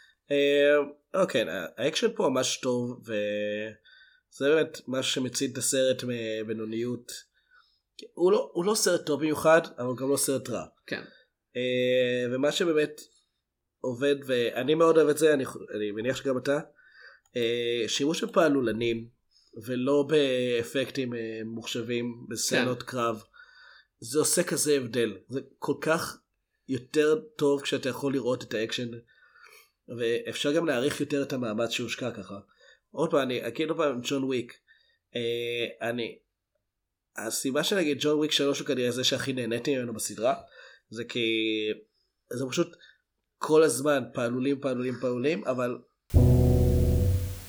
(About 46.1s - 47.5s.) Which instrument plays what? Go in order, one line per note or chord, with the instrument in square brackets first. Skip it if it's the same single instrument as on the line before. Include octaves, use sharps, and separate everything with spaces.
[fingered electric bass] D#1 F#2 B2 B3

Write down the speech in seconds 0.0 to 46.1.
אה, אוקיי האקשן פה ממש טוב וזה באמת מה שמציל את הסרט מבינוניות. הוא לא הוא לא סרט טוב במיוחד אבל גם לא סרט רע. כן. אה, ומה שבאמת עובד ואני מאוד אוהב את זה אני, אני מניח שגם אתה אה, שימוש בפעלולנים ולא באפקטים אה, מוחשבים בסצנות קרב. זה עושה כזה הבדל. זה כל כך יותר טוב כשאתה יכול לראות את האקשן ואפשר גם להעריך יותר את המאמץ שהושקע ככה. עוד פעם אני אגיד עוד פעם ג'ון וויק. אה, אני הסיבה שנגיד ג'ון וויק 3 הוא כנראה זה שהכי נהניתי ממנו בסדרה. זה כי זה פשוט כל הזמן פעלולים פעלולים פעלולים אבל